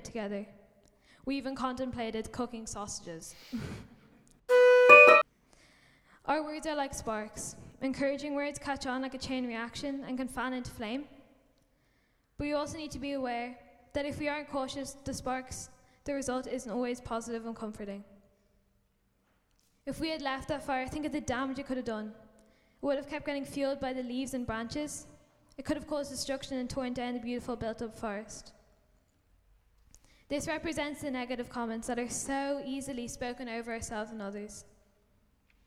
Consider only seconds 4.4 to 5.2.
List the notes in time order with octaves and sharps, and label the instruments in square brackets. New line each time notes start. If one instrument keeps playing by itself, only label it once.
[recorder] B4
[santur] D5 [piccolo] D#7
[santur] D#5 E6